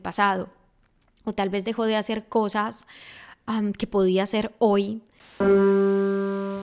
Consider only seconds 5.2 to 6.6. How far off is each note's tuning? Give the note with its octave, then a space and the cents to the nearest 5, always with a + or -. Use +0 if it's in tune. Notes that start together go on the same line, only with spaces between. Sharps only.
G3 +5